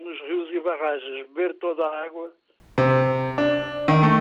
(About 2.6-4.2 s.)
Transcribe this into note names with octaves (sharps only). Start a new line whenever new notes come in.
C3
D4
D#3
A3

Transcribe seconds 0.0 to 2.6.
nos rios e barragens, beber toda a água